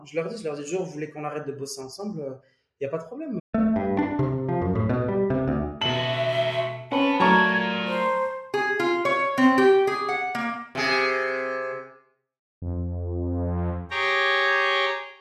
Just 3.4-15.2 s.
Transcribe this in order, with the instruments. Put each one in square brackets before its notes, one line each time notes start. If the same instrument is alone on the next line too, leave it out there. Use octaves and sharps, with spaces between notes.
[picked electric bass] A3
G2
D4
C3
F3
F#2
A2
B2
G3
C3
D2
[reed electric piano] B2 A5 [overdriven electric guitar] F#4 A4 [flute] E5 [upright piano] F#7
[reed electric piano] C4 C#4 B4 [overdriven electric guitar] F#5 B5 [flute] A5
[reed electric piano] F#3 A3 [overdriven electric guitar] A#4 D5 [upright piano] A5 A#5 C#6 [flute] G#6
[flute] C5
[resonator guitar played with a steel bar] G#4
F4
C#5
C4
G4
G#4
F#5
A#3
[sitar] C3 G#4
[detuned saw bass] F2
[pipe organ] G4 G#4 C#5 G5 A#5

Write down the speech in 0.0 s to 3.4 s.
Je leur dis, je leur dis, jour, vous voulez qu'on arrête de bosser ensemble, il y a pas de problème.